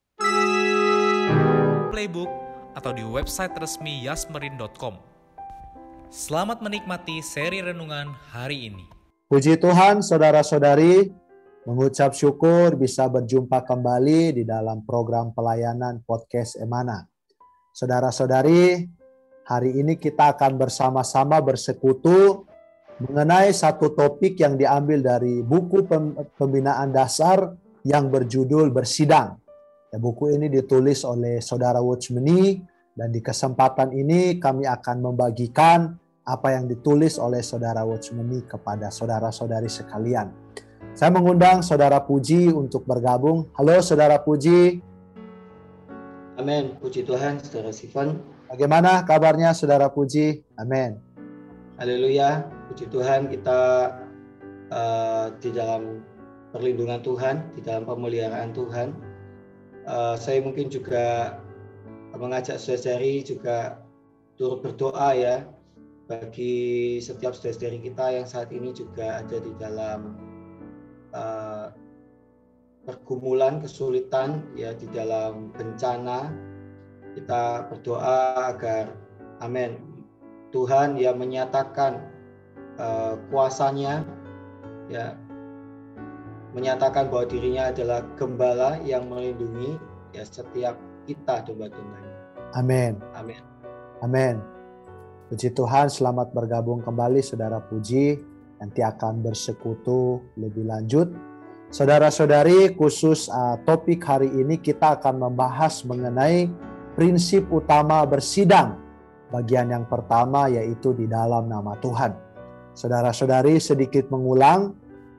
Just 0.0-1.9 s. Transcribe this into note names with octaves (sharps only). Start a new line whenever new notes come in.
G#3 F#4 G#4 E6 B6
B2 D#3 G3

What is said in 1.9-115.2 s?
Playbook, atau di website resmi yasmerin.com. Selamat menikmati seri renungan hari ini. Puji Tuhan, saudara-saudari, mengucap syukur bisa berjumpa kembali di dalam program pelayanan podcast Emana. Saudara-saudari, Hari ini kita akan bersama-sama bersekutu mengenai satu topik yang diambil dari buku pembinaan dasar yang berjudul Bersidang. Ya, buku ini ditulis oleh Saudara Watchmeni dan di kesempatan ini kami akan membagikan apa yang ditulis oleh Saudara Watchmeni kepada saudara-saudari sekalian. Saya mengundang Saudara Puji untuk bergabung. Halo Saudara Puji. Amin. Puji Tuhan, Saudara Sifan. Bagaimana kabarnya Saudara Puji? Amin. Haleluya, puji Tuhan kita uh, di dalam perlindungan Tuhan, di dalam pemeliharaan Tuhan. Uh, saya mungkin juga mengajak saudari juga turut berdoa ya bagi setiap saudari kita yang saat ini juga ada di dalam uh, pergumulan, kesulitan ya di dalam bencana kita berdoa agar amin. Tuhan yang menyatakan uh, kuasanya ya menyatakan bahwa dirinya adalah gembala yang melindungi ya setiap kita domba-dombanya. Amin. Amin. Amin. Puji Tuhan, selamat bergabung kembali Saudara Puji. Nanti akan bersekutu lebih lanjut. Saudara-saudari, khusus uh, topik hari ini kita akan membahas mengenai prinsip utama bersidang. Bagian yang pertama yaitu di dalam nama Tuhan. Saudara-saudari sedikit mengulang,